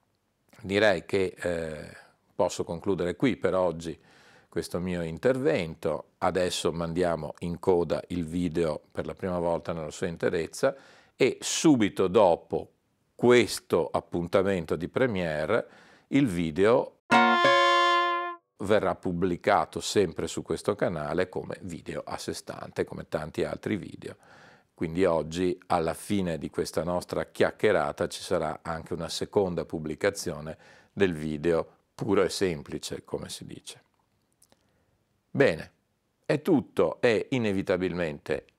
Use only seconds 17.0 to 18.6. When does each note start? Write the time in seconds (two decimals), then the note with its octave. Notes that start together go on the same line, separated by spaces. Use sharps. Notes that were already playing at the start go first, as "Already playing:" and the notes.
17.12 A#3 F4 C#5 F#5
17.44 C#5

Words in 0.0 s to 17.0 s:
Direi che eh, posso concludere qui per oggi questo mio intervento. Adesso mandiamo in coda il video per la prima volta nella sua interezza e subito dopo questo appuntamento di premiere il video